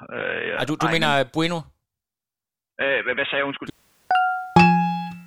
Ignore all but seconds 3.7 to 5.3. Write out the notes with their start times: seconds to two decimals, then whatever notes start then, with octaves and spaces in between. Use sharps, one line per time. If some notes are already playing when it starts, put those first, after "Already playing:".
4.11 F#5 F6
4.56 F3 G#5 E7